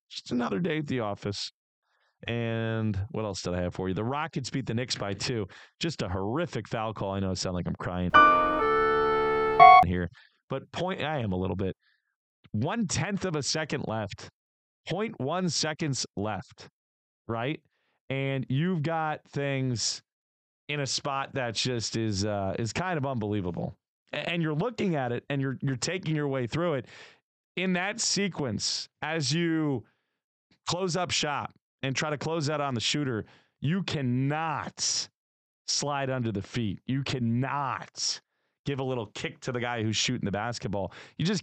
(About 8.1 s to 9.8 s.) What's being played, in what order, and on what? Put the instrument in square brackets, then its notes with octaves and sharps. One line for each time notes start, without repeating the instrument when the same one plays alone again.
[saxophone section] F2 D#3 D#4 [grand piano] D6 F#6
[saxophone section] D2 A4
[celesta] F5 F#5 C7 [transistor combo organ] C#6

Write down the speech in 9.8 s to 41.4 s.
here, but point I am a little bit. One tenth of a second left, 0.1 seconds left, right? And you've got things in a spot that just is uh, is kind of unbelievable. And you're looking at it and you're you're taking your way through it in that sequence as you close up shop and try to close out on the shooter you cannot slide under the feet. You cannot give a little kick to the guy who's shooting the basketball. You just